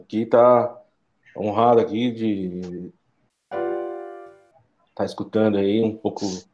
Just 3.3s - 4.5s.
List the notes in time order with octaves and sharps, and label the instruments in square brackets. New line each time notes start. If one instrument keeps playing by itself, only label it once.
[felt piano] F4 G4 B4 D5 F5 F#5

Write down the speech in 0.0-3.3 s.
aqui está honrado aqui de